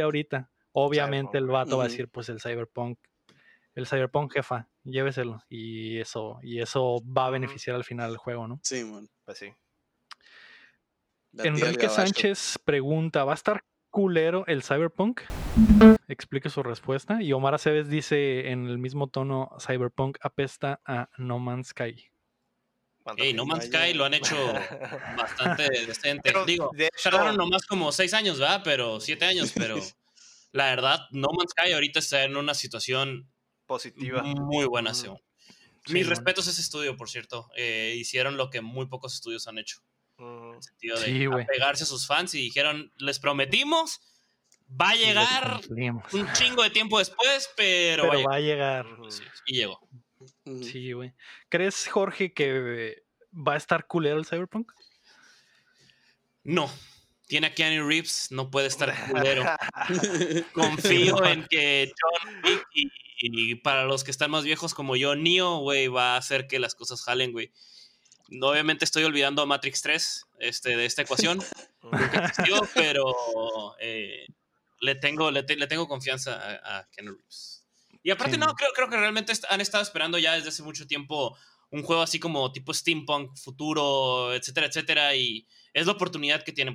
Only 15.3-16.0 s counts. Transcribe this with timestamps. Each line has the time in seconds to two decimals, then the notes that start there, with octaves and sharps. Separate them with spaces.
15.57 A3
15.69 G#3
15.81 A3